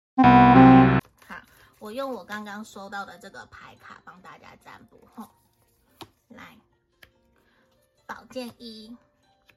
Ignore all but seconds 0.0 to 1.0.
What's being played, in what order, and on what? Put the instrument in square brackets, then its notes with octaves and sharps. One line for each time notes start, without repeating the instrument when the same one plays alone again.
[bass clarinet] C4
[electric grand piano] C2 [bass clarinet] B3
[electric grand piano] C3 F#3 [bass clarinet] C4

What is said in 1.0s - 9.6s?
好，我用我刚刚收到的这个牌卡帮大家占卜哈。来，宝剑一，